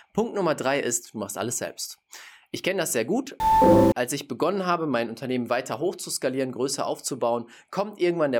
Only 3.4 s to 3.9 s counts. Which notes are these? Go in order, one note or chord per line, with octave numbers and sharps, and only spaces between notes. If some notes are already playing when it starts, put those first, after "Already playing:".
Already playing: A5
A2 G3 C4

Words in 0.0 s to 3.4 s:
Punkt Nummer drei ist, du machst alles selbst. Ich kenne das sehr gut.